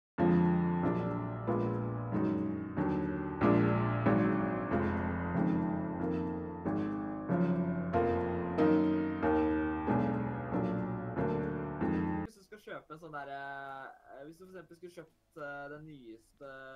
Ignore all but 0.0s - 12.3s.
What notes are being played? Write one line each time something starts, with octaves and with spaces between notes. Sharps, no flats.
F2 D3 F3 G#3
A#1 A#2 F#3 D4
A#1 A#2 G#3 B3 F4
F#2 D#3 G#3 D#4 F#4
D#2 D3 F#3
A#1 A#2 G#3 D4
G#1 G#2 F#3
F1 F2 F3 G#3
F#1 F2 D#3 G#3
F2 D#3 A#3
G#1 G#2 D#3
F#1 F#2 F3
F1 F2 F3 A#3 F4
F#2 D#3 A#3 D#4 A#4
D#2 D#3 A#3
B1 B2 G#3 D4 G#4
B1 A#2 F#3 D4
D2 D3 F#3 A#3 D4
F2 D#3 G#3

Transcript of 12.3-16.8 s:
Hvis du skal kjøpe en sånn der uh, Hvis du eksempel skulle kjøpt uh, den nyeste